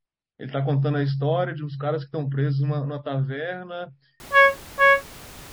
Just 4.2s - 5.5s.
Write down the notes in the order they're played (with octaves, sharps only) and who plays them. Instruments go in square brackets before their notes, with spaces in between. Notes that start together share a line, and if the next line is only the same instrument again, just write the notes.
[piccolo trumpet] C#5
C#5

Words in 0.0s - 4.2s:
ele está contando a história de uns caras que estão presos numa, numa, taverna